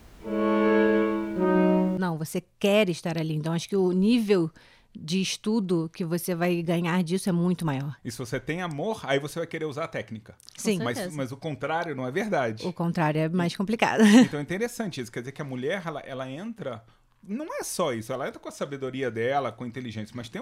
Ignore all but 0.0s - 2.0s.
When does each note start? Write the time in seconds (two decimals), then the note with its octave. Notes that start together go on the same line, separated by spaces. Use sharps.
0.25 G#3 E4 A4 C#5
1.37 F#3 D#4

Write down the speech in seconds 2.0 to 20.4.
Não, você quer estar ali. Então, acho que o nível de estudo que você vai ganhar disso é muito maior. E se você tem amor, aí você vai querer usar a técnica. Sim. Mas, mas o contrário não é verdade. o contrário é mais complicado. Então é interessante isso. Quer dizer que a mulher, ela, ela entra. Não é só isso, ela entra com a sabedoria dela, com a inteligência, mas tem